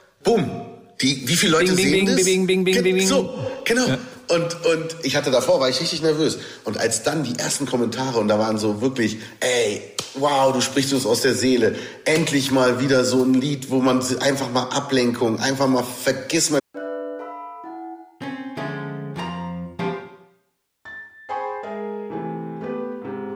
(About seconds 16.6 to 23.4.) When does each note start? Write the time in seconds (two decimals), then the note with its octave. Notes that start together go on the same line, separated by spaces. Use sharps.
16.74 D4 B4 D5 E5 F#6
17.19 A4 F5 B5 E6
17.64 E4 F#5 G#5
18.22 C4 C#4
18.57 D3 F3 G#3 A3 C#4
19.16 F2 F3 G4 A#5
19.79 F3 G#3 B3 C#4 G4 C5
20.85 A6
21.29 G#4 C5 G5 G#5 B5 C#6
21.63 G#3 G#4 A#4 E5
22.10 C3 E3 A3
22.61 A3 B3 G4 B4
23.02 G#2 C3